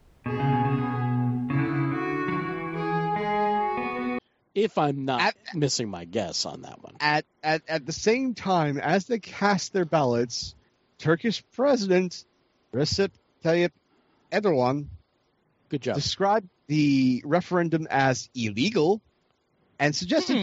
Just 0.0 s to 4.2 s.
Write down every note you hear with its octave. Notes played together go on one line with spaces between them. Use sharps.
B2 G#4
C#3
B2
C#3 G#4
B2
C#3 E4
D3
C#3
D3 F#4
F#3
E3
G#4
G#3 G#4
F#4
B3
B3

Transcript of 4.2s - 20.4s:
If I'm not At- missing my guess on that one. at, at at the same time as they cast their ballots, Turkish President Recep Tayyip Erdogan Good job. described the referendum as illegal and suggested Hmm.